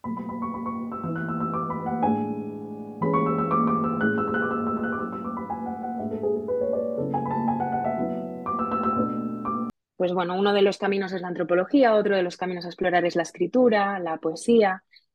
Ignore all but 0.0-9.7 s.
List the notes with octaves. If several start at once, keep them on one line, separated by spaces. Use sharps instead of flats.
B2 F#3 A3 B5
B5
B5
C#6
B5
C#6
E6
E3 B3 E4 E6
F#6
E6
E6
D6
B5
F#5
A2 G#3 D4 G#5
E3 G#3 C#4 B5
C#6
E6
E6
D6
D6
E6
A2 G#3 C#4 E4 F#6
E6
E6
F#6
D6
E6
E6
E6
F#6
D6
F#3 C#4 E4 E6
E6
D6
B5
G#5
F#5
F#5
A2 G#3 D4 E5
A4
G#4
G#4
B4
C#5
D5
C#3 F#3 B3 E4 A4
G#5
B5
A5
G#5
F#5
F#5
E5
F#3 B3 E4
D6
E6
E6
E6
B2 A3 D4
D6